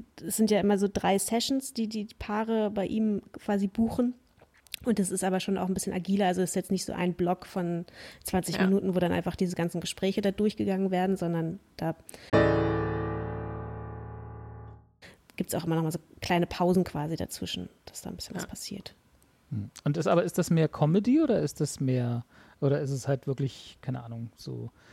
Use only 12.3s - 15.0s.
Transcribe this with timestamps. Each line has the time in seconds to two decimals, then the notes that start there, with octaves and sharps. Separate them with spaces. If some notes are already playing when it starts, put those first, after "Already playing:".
12.33 D1 C#3 E3 A3 D5 D#5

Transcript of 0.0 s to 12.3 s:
es sind ja immer so drei Sessions, die die Paare bei ihm quasi buchen. Und das ist aber schon auch ein bisschen agiler. Also es ist jetzt nicht so ein Block von 20 Ja. Minuten, wo dann einfach diese ganzen Gespräche da durchgegangen werden, sondern da